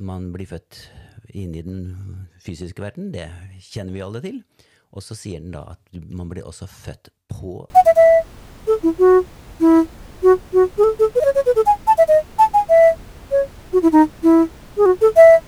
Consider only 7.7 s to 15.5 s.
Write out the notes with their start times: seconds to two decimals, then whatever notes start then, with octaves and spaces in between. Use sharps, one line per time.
7.75 F#5
7.86 E5
7.96 E5
8.67 A4
8.83 E4
8.99 F#4
9.60 E4
10.23 F#4
10.53 F#4
10.78 G#4
10.84 A4
10.99 A4
11.15 B4
11.21 D#5
11.25 C#5
11.35 C#5
11.46 B4
11.56 A4
11.66 G#5
11.87 A5
11.98 E5
12.08 D#5
12.39 A5
12.54 G#5
12.69 E5
13.31 C#5
13.73 F#4
13.82 E4
13.92 D#4
14.23 E4
14.77 G#4
14.86 F#4
15.01 A4
15.16 E5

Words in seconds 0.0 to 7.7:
man blir født inn i den fysiske verden, det kjenner vi alle til. Og så sier den da at man blir også født på